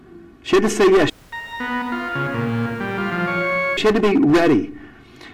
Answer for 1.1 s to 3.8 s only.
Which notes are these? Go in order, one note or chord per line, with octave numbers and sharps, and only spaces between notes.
A#5
B3
F4
C#3
A#2
G3
F4
F3
C#5